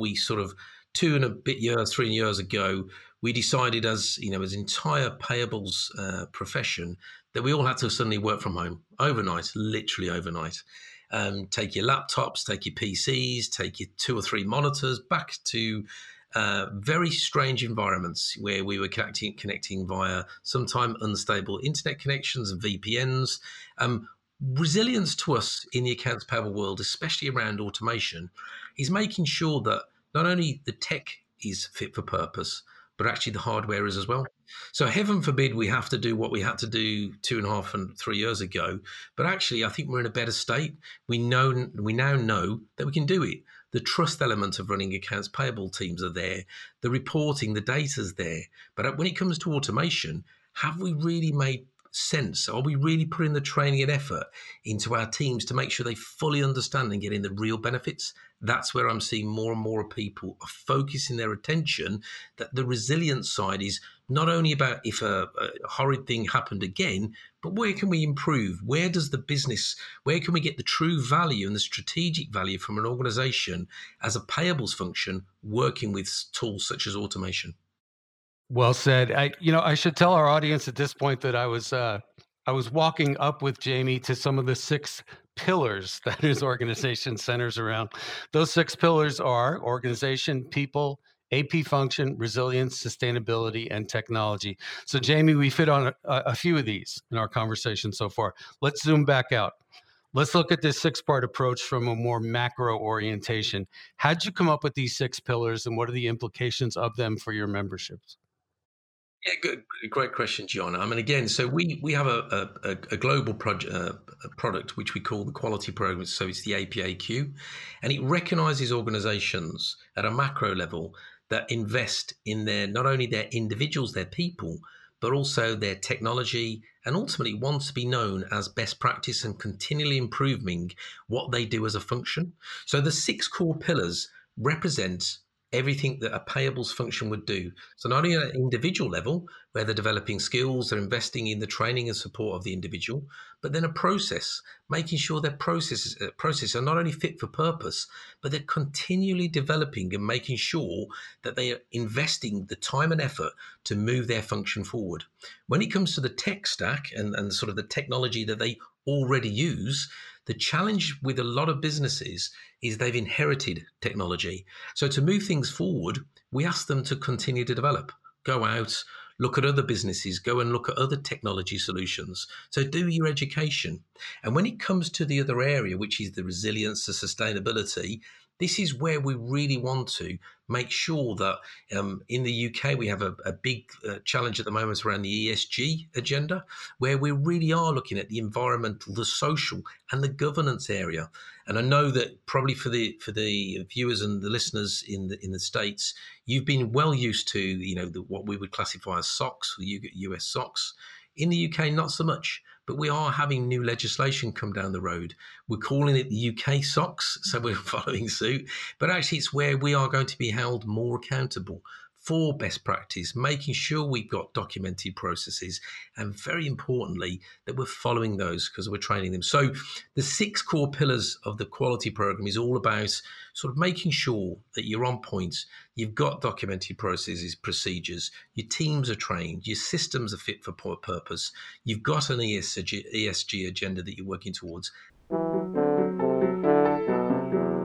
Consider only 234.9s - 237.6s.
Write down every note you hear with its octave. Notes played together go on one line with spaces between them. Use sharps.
E3 F#3
F#3
D3 C4
F#3
C3 A4
F#3
D3 E4
A4
B2 F#3
C3
E2 F#3